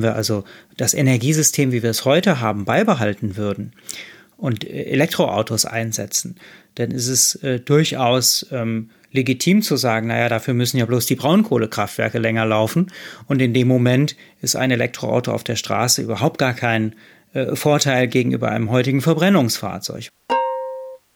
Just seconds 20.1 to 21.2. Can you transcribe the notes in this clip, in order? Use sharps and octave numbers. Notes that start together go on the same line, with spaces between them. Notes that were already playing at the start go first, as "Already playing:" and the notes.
C5 A#5